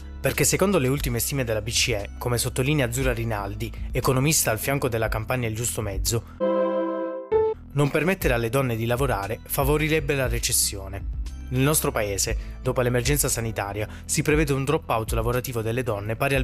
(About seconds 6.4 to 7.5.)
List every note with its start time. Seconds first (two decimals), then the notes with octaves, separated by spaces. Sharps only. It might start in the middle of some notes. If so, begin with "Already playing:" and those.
Already playing: G3 E4 C5
7.32 A4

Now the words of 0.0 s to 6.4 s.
perché secondo le ultime stime della BCE, come sottolinea Azzurra Rinaldi, economista al fianco della campagna Il giusto mezzo,